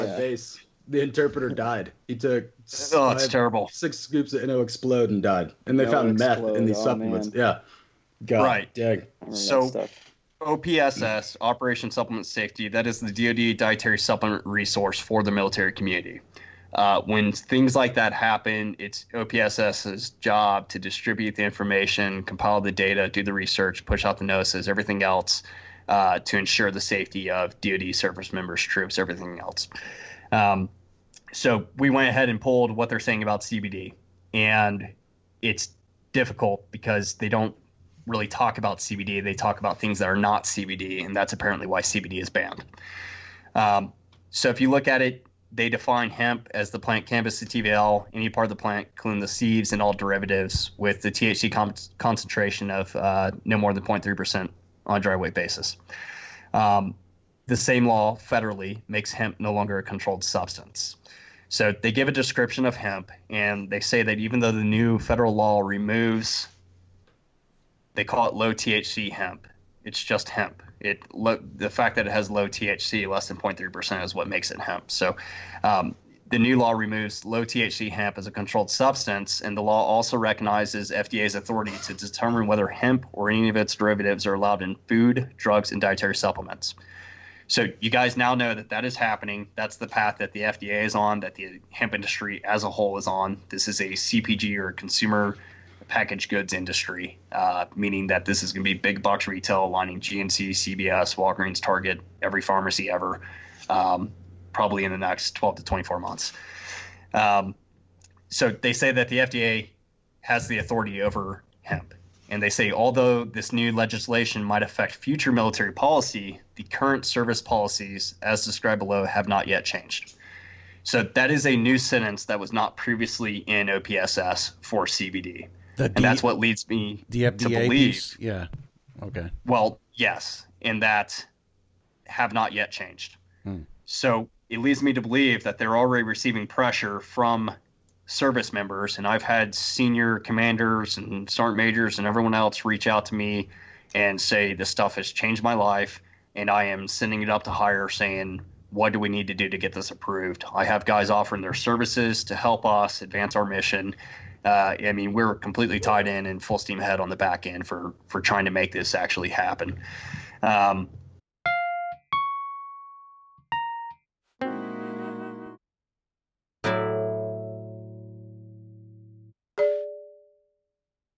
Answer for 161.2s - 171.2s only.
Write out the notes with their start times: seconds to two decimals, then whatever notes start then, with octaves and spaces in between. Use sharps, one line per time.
161.46 F5
162.13 C#6
163.52 A#5
164.41 A#2 G#3 A#3 C4 D#4 E4 F#4 C6
166.64 A2 F#3 E4 D5 E5
169.58 G#4 D5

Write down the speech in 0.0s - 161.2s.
my base. The interpreter died. He took oh, it's terrible. Six scoops of NO-Xplode and died, and they no found meth in these oh, supplements. Man. Yeah, God, right. Dang. So. OPSS, Operation Supplement Safety, that is the DoD dietary supplement resource for the military community. Uh, when things like that happen, it's OPSS's job to distribute the information, compile the data, do the research, push out the notices, everything else uh, to ensure the safety of DoD service members, troops, everything else. Um, so we went ahead and pulled what they're saying about CBD, and it's difficult because they don't really talk about CBD. They talk about things that are not CBD, and that's apparently why CBD is banned. Um, so if you look at it they define hemp as the plant cannabis sativa L, any part of the plant, including the seeds and all derivatives, with the THC con- concentration of uh, no more than 0.3% on dry weight basis. Um, the same law federally makes hemp no longer a controlled substance. So they give a description of hemp, and they say that even though the new federal law removes, they call it low THC hemp, it's just hemp. It the fact that it has low THC, less than 0.3 percent, is what makes it hemp. So. Um, the new law removes low THC hemp as a controlled substance, and the law also recognizes FDA's authority to determine whether hemp or any of its derivatives are allowed in food, drugs, and dietary supplements. So you guys now know that that is happening. That's the path that the FDA is on, that the hemp industry as a whole is on. This is a CPG or consumer packaged goods industry, uh, meaning that this is going to be big box retail aligning GNC, CVS, Walgreens, Target, every pharmacy ever, um, probably in the next 12 to 24 months. Um, so they say that the FDA has the authority over hemp. And they say, although this new legislation might affect future military policy, the current service policies, as described below, have not yet changed. So that is a new sentence that was not previously in OPSS for CBD. The and that's what leads me the FDA to believe. Piece? Yeah. Okay. Well, yes, in that have not yet changed. Hmm. So it leads me to believe that they're already receiving pressure from service members, and I've had senior commanders and sergeant majors and everyone else reach out to me and say this stuff has changed my life, and I am sending it up to higher, saying what do we need to do to get this approved? I have guys offering their services to help us advance our mission uh, I mean, we're completely tied in and full steam ahead on the back end for for trying to make this actually happen. Um,